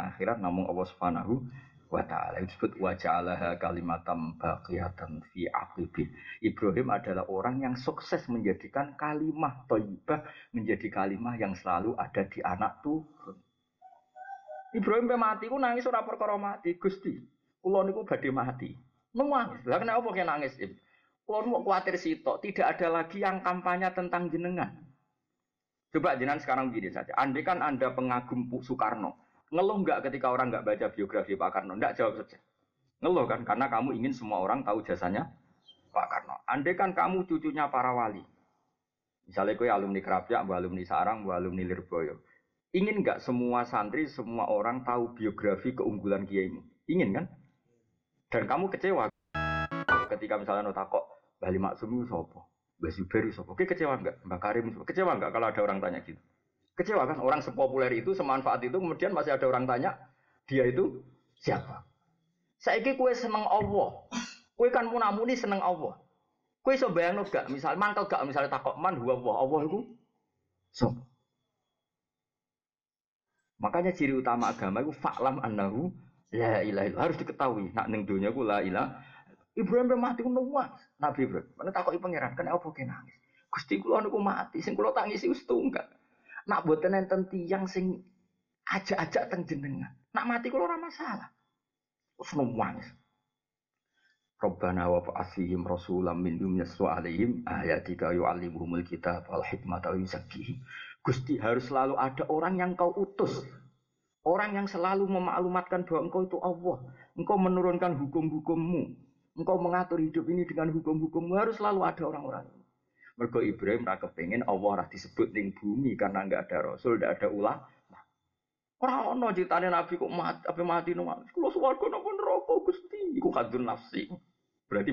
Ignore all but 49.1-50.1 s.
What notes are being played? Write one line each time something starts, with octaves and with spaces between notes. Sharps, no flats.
D#2 E5 G#5
E3 C#4
F#4 B4 D6 F#6